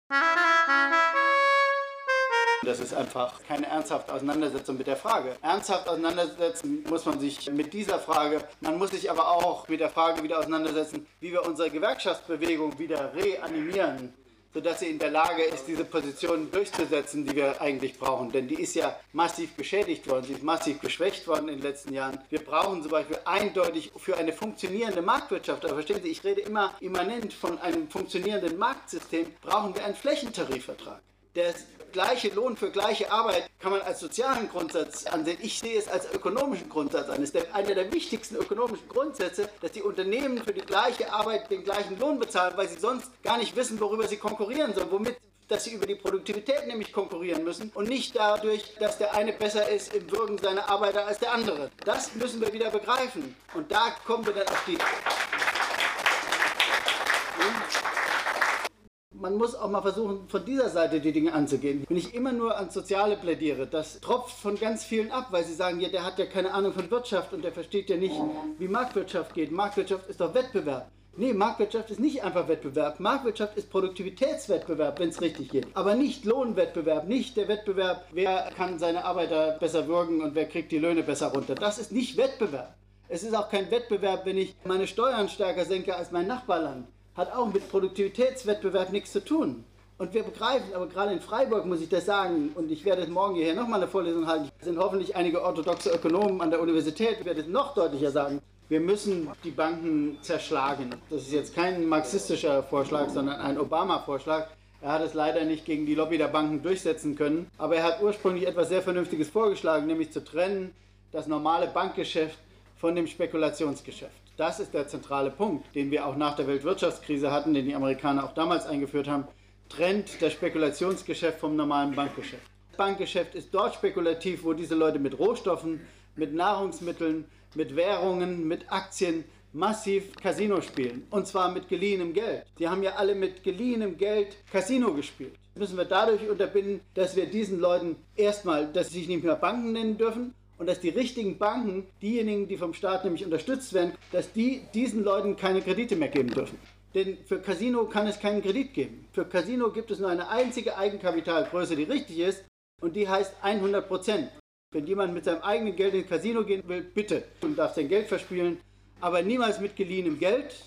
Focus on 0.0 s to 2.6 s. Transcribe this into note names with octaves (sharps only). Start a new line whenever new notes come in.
C#4
E4
F4
E4
C#4
E4
C#5
C5
A#4
A#4